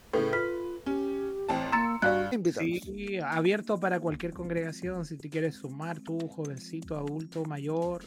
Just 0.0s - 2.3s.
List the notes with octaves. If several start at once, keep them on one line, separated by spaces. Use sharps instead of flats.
A2 C#3 A4 B4
F4 B4 F6 B6
C#4 G4
A1 C4 A5
A#3 A#5 C6 E6 A6 C#7
G2 F#4 D5 F5 F#6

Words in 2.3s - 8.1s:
invitados. Sí, abierto para cualquier congregación. Si te quieres sumar, tú, jovencito, adulto, mayor,